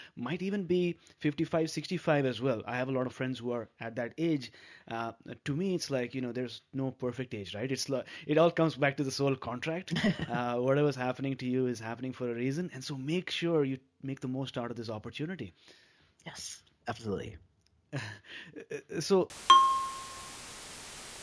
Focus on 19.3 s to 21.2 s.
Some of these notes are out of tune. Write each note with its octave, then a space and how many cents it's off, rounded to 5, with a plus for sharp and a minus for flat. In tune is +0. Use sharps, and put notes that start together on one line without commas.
C6 +40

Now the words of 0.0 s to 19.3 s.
might even be 55, 65 as well, I have a lot of friends who are at that age. Uh, to me, it's like, you know, there's no perfect age, right? It's like, it all comes back to the soul contract. uh, whatever's happening to you is happening for a reason. And so make sure you make the most out of this opportunity. Yes, absolutely. so,